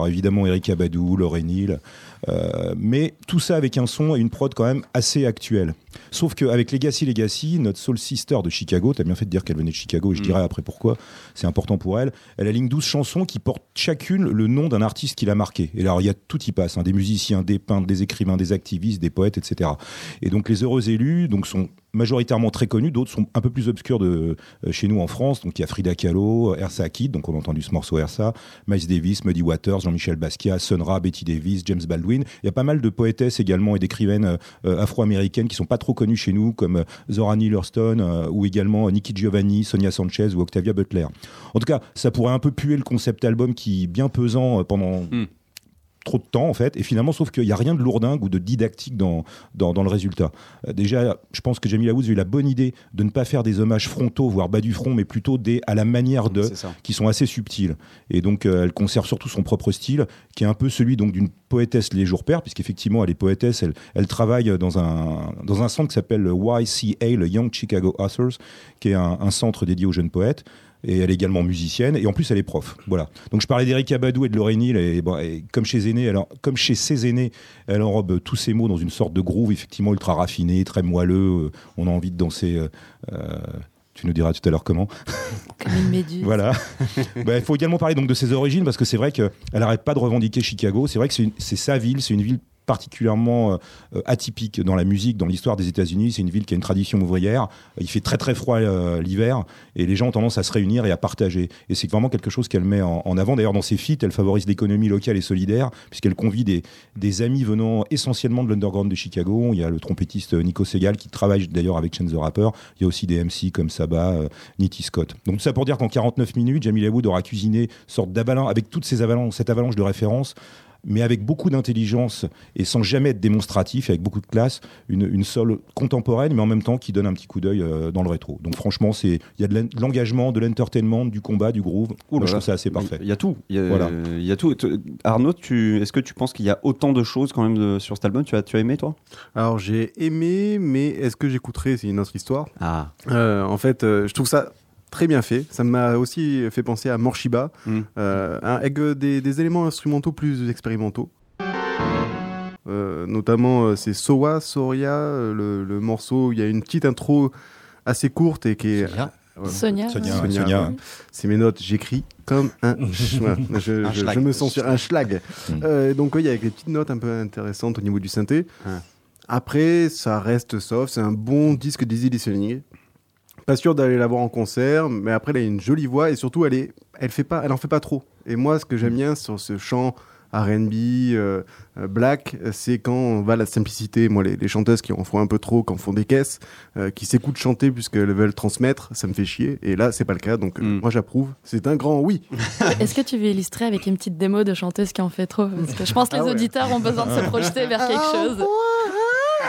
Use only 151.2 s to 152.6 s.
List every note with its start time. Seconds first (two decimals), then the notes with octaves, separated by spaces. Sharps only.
151.40 F#3 G3 G4
151.53 C4 F#4 G4 A4 A#4
151.79 D#2 A2 F3 A#3 C#4 C6
152.11 F#3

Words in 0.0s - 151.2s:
Alors évidemment, Eric Abadou, Lauryn Hill, euh, mais tout ça avec un son et une prod quand même assez actuelle. Sauf qu'avec Legacy Legacy, notre soul sister de Chicago, t'as bien fait de dire qu'elle venait de Chicago, et je Mm. dirai après pourquoi, c'est important pour elle, elle aligne 12 chansons qui portent chacune le nom d'un artiste qui l'a marqué. Et alors il y a tout y passe, hein, des musiciens, des peintres, des écrivains, des activistes, des poètes, etc. Et donc les heureux élus donc, sont majoritairement très connus, d'autres sont un peu plus obscurs de, euh, chez nous en France. Donc il y a Frida Kahlo, Ersa Akid, donc on a entendu ce morceau Ersa, Miles Davis, Muddy Waters, Jean-Michel Basquiat, Sun Ra, Betty Davis, James Baldwin. Il y a pas mal de poétesses également et d'écrivaines euh, afro-américaines qui sont pas trop connues chez nous, comme euh, Zora Neale ou également Nikki Giovanni, Sonia Sanchez ou Octavia Butler. En tout cas, ça pourrait un peu puer le concept album qui bien pesant pendant Mm. Trop de temps en fait. Et finalement sauf qu'il n'y a rien de lourdingue ou de didactique dans, dans, dans le résultat. Euh, déjà je pense que Jamila Woods a eu la bonne idée de ne pas faire des hommages frontaux voire bas du front mais plutôt des à la manière de qui sont assez subtils. Et donc euh, elle conserve surtout son propre style qui est un peu celui donc d'une poétesse les jours pères puisqu'effectivement elle est poétesse. Elle, elle travaille dans un dans un centre qui s'appelle le YCA le Young Chicago Authors qui est un, un centre dédié aux jeunes poètes et elle est également musicienne et en plus elle est prof voilà donc je parlais d'Eric Abadou et de Lauryn Hill et, bon, et comme chez aînés alors comme chez ses aînés elle enrobe tous ces mots dans une sorte de groove effectivement ultra raffiné très moelleux euh, on a envie de danser euh, euh, tu nous diras tout à l'heure comment Comme une méduse. voilà. Bah, Il faut également parler donc de ses origines parce que c'est vrai qu'elle n'arrête pas de revendiquer Chicago. C'est vrai que c'est sa ville, c'est une ville particulièrement euh, euh, atypique dans la musique, dans l'histoire des États-Unis. C'est une ville qui a une tradition ouvrière. Il fait très très froid euh, l'hiver et les gens ont tendance à se réunir et à partager. Et c'est vraiment quelque chose qu'elle met en, avant. D'ailleurs, dans ses feats, elle favorise l'économie locale et solidaire puisqu'elle convie des, amis venant essentiellement de l'underground de Chicago. Il y a le trompettiste Nico Segal qui travaille d'ailleurs avec Chance the Rapper. Il y a aussi des MC comme Saba, euh, Nitty Scott. Donc tout ça pour dire qu'en 49 minutes, Jamila Wood aura cuisiné sorte d'avalanche, avec toutes ces avalanches, cette avalanche de références, mais avec beaucoup d'intelligence et sans jamais être démonstratif, avec beaucoup de classe, une, une contemporaine, mais en même temps qui donne un petit coup d'œil euh, dans le rétro. Donc franchement, c'est il y a de l'en- de l'engagement, de l'entertainment, du combat, du groove. Ouh là Moi, je trouve ça assez parfait. Il y a tout. Il y a, Voilà. il y a tout. Arnaud, tu, est-ce que tu penses qu'il y a autant de choses quand même de- sur cet album? Tu as, tu as aimé toi? Alors j'ai aimé, mais est-ce que j'écouterai C'est une autre histoire? Ah. Euh, en fait, euh, je trouve ça très bien fait. Ça m'a aussi fait penser à Morshiba, Mm. euh, avec euh, des, des éléments instrumentaux plus expérimentaux.